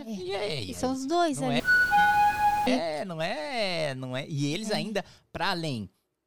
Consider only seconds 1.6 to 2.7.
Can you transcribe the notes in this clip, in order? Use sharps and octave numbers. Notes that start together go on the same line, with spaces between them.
F#6
G#5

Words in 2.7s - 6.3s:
é, não é, não é. E eles ainda, para além